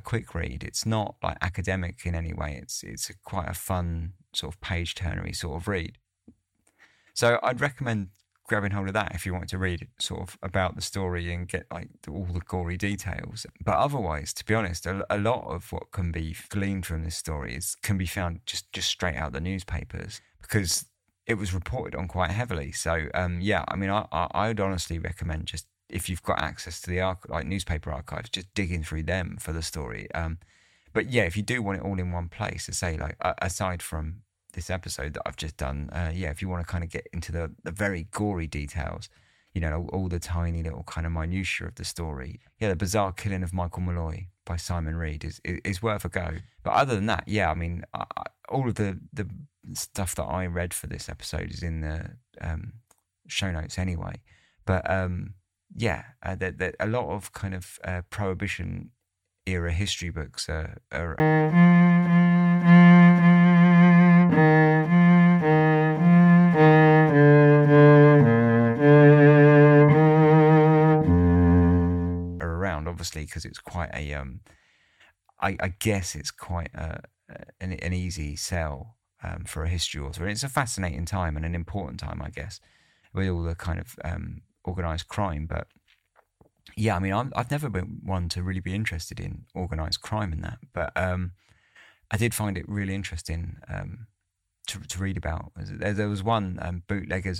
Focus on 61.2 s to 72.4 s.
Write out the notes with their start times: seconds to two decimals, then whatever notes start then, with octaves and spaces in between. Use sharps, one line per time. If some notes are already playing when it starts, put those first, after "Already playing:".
Already playing: D#3
61.53 F3
62.09 F3
62.65 F3
63.21 F3
64.33 D#3
64.88 F3
65.44 D#3
66.00 F3
66.57 D#3
67.12 D3
67.68 D3
68.24 A#2
68.80 D3
69.92 D#3
71.05 F2